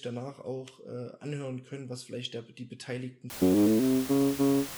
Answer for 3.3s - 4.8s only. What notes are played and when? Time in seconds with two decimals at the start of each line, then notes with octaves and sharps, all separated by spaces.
3.41 F#2
3.54 G#2
3.67 A2
3.80 C3
4.09 C#3
4.39 C#3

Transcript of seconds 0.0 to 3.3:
danach auch äh, anhören können, was vielleicht der, die Beteiligten